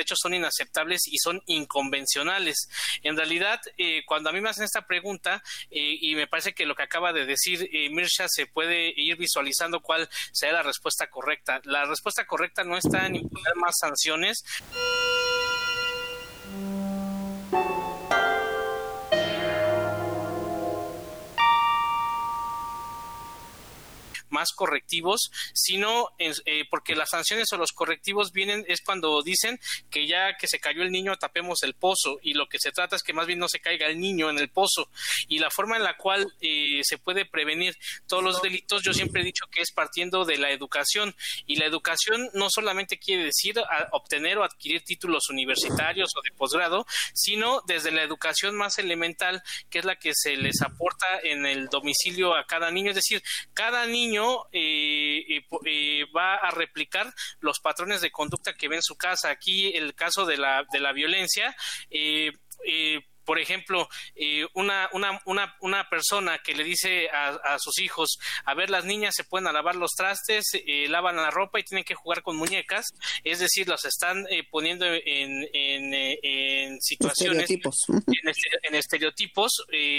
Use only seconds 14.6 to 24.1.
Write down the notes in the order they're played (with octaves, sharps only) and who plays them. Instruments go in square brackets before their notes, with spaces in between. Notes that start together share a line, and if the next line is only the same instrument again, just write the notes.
[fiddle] B4 F6
[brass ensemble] G3
[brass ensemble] F2 C#5 [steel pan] F#4 A5
[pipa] G4 [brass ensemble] A4 C5 [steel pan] F5
[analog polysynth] G#2 E3 F4 [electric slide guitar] D#5
[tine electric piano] A#5 D6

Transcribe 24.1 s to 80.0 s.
más correctivos, sino en, porque las sanciones o los correctivos vienen es cuando dicen que ya que se cayó el niño tapemos el pozo y lo que se trata es que más bien no se caiga el niño en el pozo y la forma en la cual se puede prevenir todos los delitos yo siempre he dicho que es partiendo de la educación y la educación no solamente quiere decir obtener o adquirir títulos universitarios o de posgrado, sino desde la educación más elemental, que es la que se les aporta en el domicilio a cada niño. Es decir, cada niño eh, eh, eh, va a replicar los patrones de conducta que ve en su casa. Aquí el caso de la, de la violencia. Eh, por ejemplo, eh, una, una, una, una, persona que le dice a, sus hijos, a ver, las niñas se pueden lavar los trastes, eh, lavan la ropa y tienen que jugar con muñecas, es decir, los están eh, poniendo en, en, en situaciones, estereotipos. en, estereotipos,